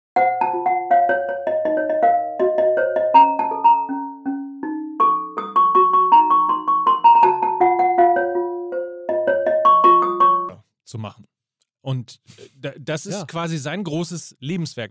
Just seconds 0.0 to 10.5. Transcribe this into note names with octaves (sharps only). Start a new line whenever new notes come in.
C5 F#5
A5
F4
F#5
C#5 F5
C#5
C#5
D#5
D#4 D#5
C#5
D#5
A#4 F5
F#4 D#5
D#5
C5 C#5
D#5
C#4 A#5
A5
A4
A#5
C#4
C#4
D#4
A4 C#6
A4 D#6
C#6
F#4 C#6
C#6
D#4 A#5
C#6
D#4 C6
C#6
A#4 C6
A#5
A#5
F#4 A5
A5
F4 F#5
F#5
F4 F5
C#5
F4
C5
F4 D#5
C#5
C#5 D#5
C#6
F4 C#6
D#6
C#5 C#6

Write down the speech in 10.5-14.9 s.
Weltmeister zu machen. Und äh, da- das ist Ja. quasi sein großes Lebenswerk.